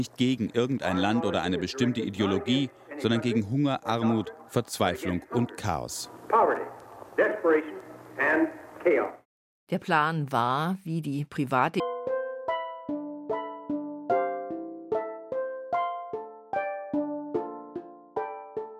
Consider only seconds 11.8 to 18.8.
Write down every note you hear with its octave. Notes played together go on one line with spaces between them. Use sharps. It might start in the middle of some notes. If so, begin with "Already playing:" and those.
Already playing: B4 F5 C6
C5
E5 B5
D4
A4 E5 B5
D4
G4 C5 F5
E4
A4 E5
C5
F5 C6
A4
D5 G5
D4
F4 A4
F4
A4 D5 G5 B5
A4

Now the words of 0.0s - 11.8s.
nicht gegen irgendein Land oder eine bestimmte Ideologie, sondern gegen Hunger, Armut, Verzweiflung und Chaos. Der Plan war, wie die private